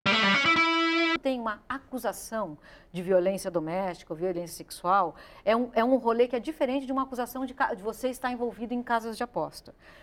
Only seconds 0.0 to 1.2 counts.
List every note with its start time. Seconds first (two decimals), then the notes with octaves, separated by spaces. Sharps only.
0.06 G3
0.12 A3
0.23 G3
0.34 C#4
0.46 E4
0.56 E4